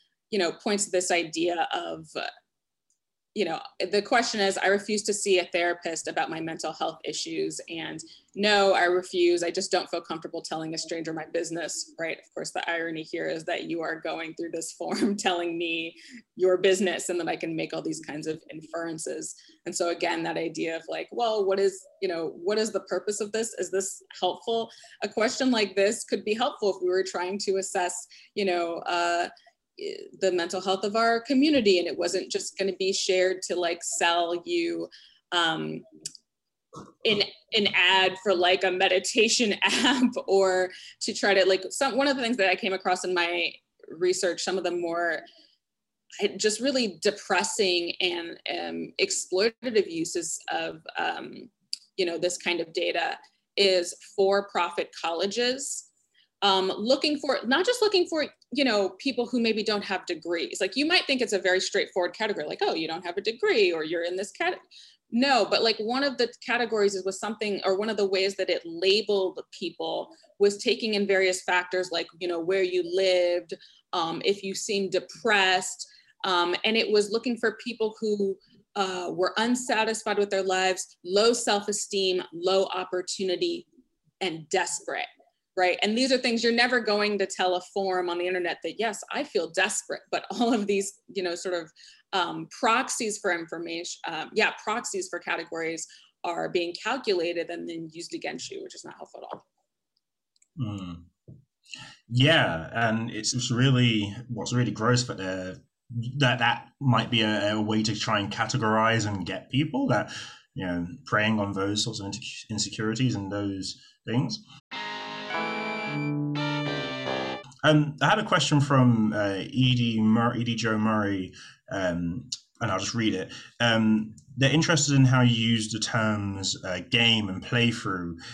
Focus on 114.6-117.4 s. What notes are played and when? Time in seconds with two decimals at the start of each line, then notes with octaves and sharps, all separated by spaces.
114.73 G#3 C4 A#5
115.30 E3 A3 F#5 D7
115.88 D3
116.37 A4 A#4 D5
116.66 C#2 C3 G5
117.06 C2 A2 G#4 G5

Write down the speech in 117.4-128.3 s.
Um, I had a question from uh, Edie, Mur- Edie Joe Murray, um, and I'll just read it. Um, they're interested in how you use the terms uh, game and playthrough,